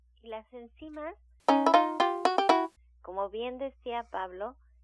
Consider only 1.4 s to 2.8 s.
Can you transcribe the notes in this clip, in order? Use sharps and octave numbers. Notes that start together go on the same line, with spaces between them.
C#4 D#4
E4
D#4 F4
F4 G4
F#4
G4
E4 F#4